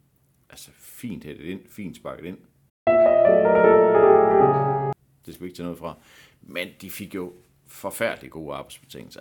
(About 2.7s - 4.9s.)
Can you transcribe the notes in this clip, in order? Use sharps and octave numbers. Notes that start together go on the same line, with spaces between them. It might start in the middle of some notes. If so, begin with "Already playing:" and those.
A#2 E5
D#5
F#3 A3 D5
A#4
A#4
A#2 A4
G#4
F#3 A3 G4
G4
C#3 G#4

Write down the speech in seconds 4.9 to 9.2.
Det skal vi ikke tage noget fra. Men de fik jo forfærdelig gode arbejdsbetingelser.